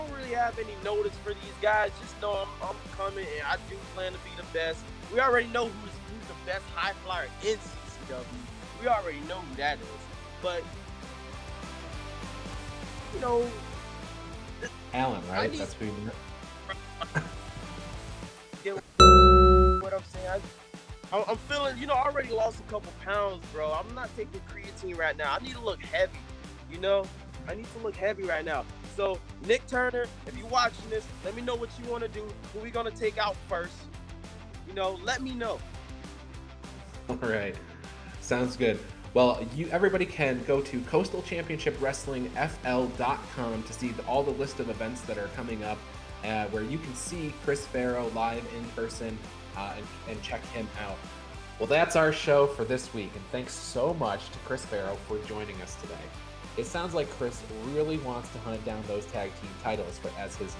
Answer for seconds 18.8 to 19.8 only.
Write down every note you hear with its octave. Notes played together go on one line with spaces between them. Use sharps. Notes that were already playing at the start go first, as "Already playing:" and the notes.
C2 F#3 E6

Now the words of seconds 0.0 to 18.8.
don't really have any notice for these guys. Just know I'm, I'm coming and I do plan to be the best. We already know who's who's the best high flyer in CCW. We already know who that is. But you know, Alan, right? Need, That's who. You get